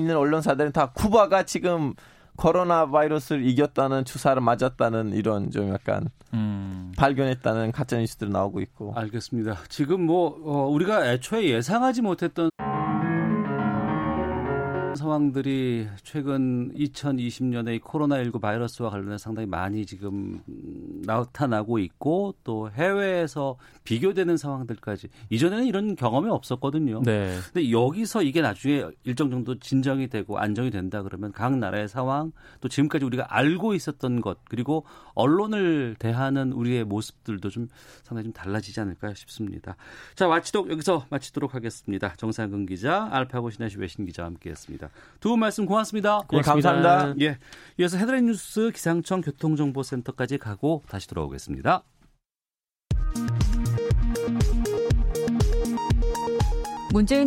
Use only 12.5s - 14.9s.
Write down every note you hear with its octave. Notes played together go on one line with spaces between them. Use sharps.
C#2
D#3
G#2
E3
A2
G#3
C#3
G#2
A1
D#3
D#2
F#3
B2
C#3
F#2
F#3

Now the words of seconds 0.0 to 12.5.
있는 언론사들은 다 쿠바가 지금 코로나 바이러스를 이겼다는 주사를 맞았다는 이런 좀 약간 음. 발견했다는 가짜 뉴스들 나오고 있고. 알겠습니다. 지금 뭐 어, 우리가 애초에 예상하지 못했던